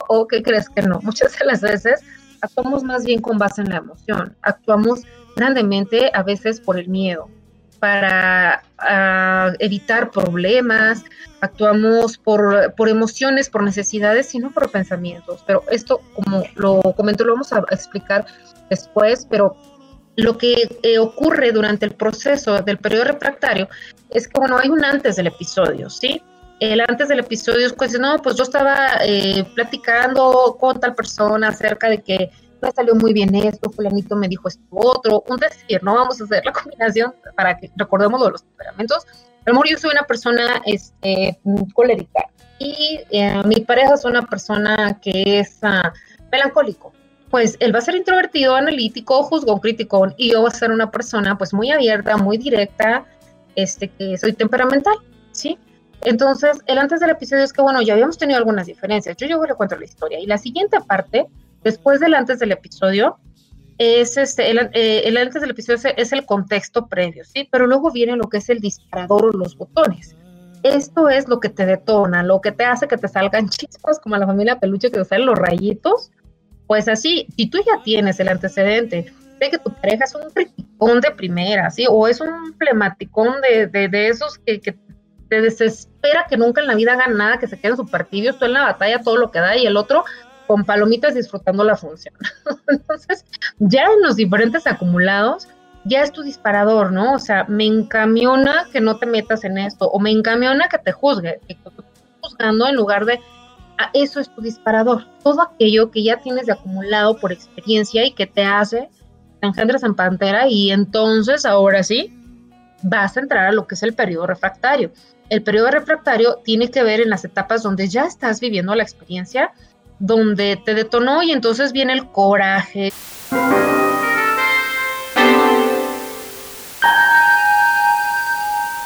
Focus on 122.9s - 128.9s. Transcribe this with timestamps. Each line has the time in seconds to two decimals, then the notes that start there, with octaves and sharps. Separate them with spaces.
123.32 C4 B4 F5
123.51 D4 G4 D#5
124.03 A#4
124.16 A4
124.38 C5
125.16 B3 C4 D4 G4 A4 C5
126.82 G#5 A#5 G6